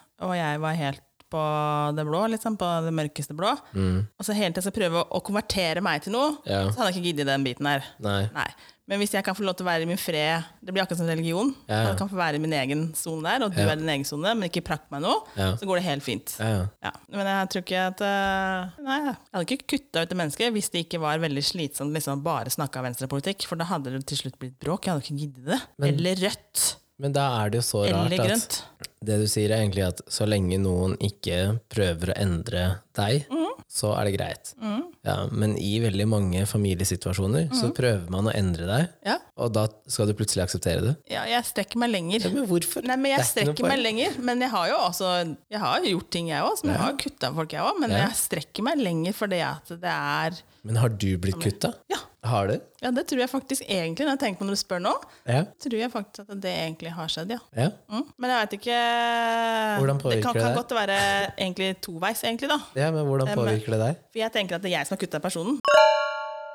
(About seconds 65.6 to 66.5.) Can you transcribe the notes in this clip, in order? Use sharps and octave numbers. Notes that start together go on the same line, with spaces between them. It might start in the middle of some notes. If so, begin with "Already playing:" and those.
D5 D#5 A5 C#6 F6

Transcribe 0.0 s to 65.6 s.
og jeg var helt på det blå, liksom, på det mørkeste blå, og så hele tida skal prøve å, å konvertere meg til noe, Mm. Ja. så hadde jeg ikke giddet den biten her. Nei. Nei. Men hvis jeg kan få lov til å være i min fred Det blir akkurat som religion. Ja, ja. Jeg kan få være i min egen sone der, og du Ja. er din egen sone, men ikke prakk meg noe. Så går det helt fint. Ja, ja. Ja. Men jeg tror ikke at eh, Nei, jeg hadde ikke kutta ut det mennesket hvis det ikke var veldig slitsomt liksom bare snakka venstrepolitikk, for da hadde det til slutt blitt bråk. Jeg hadde ikke giddet det. Eller rødt. Men da er det jo så rart Eller at grønt. Det du sier er egentlig at så lenge noen ikke prøver å endre deg, mm. så er det greit. Ja, men i veldig mange familiesituasjoner så prøver man å endre deg, Mhm. Ja. og da skal du plutselig akseptere det. ja, jeg strekker meg lenger. Ja, men hvorfor? Nei, men jeg er strekker meg lenger. Men jeg har jo også Jeg har gjort ting, jeg òg. Jeg har kutta folk, jeg òg. Men jeg strekker meg lenger fordi at det er Men har du blitt kutta? Ja. Har du? Ja, det tror jeg faktisk egentlig, når jeg tenker på når du spør nå, Ja. tror jeg faktisk at det egentlig har skjedd, ja. ja. Mm. Men jeg veit ikke Hvordan Det påvirker kan, det kan deg? godt være egentlig toveis, egentlig, da. Ja, men hvordan men- påvirker det deg? For jeg tenker at det er jeg som har kutta personen.